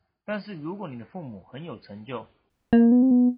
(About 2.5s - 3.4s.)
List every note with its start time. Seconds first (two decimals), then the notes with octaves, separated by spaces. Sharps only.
2.73 A#3
2.92 B3
3.03 C4
3.11 B3